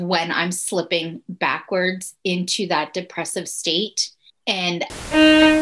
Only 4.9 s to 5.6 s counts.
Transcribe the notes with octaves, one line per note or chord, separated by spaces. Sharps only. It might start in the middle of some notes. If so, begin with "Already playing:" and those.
D#4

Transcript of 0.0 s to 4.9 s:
when I'm slipping backwards into that depressive state. And